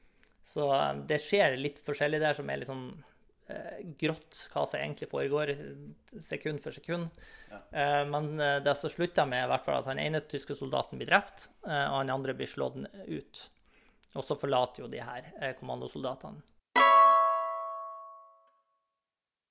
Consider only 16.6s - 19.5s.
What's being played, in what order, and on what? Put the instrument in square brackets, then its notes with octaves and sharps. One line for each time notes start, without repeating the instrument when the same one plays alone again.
[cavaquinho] C#5 E5 B5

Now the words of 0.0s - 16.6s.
Så um, det skjer litt forskjellig der som er litt sånn eh, grått, hva som egentlig foregår, sekund for sekund. Ja. Eh, men eh, det som slutter med, i hvert fall at han ene tyske soldaten blir drept, eh, og han andre blir slått ut. Og så forlater jo de her eh, kommandosoldatene